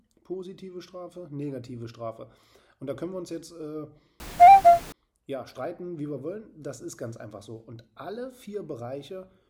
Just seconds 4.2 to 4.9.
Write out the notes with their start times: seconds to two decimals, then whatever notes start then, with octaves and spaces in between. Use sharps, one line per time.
4.40 F5
4.48 G5
4.65 F5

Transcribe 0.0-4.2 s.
positive Strafe, negative Strafe. Und da können wir uns jetzt äh,